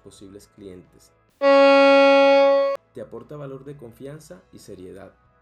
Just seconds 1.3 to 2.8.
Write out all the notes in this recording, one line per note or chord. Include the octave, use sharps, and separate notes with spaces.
C#4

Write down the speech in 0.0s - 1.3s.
posibles clientes,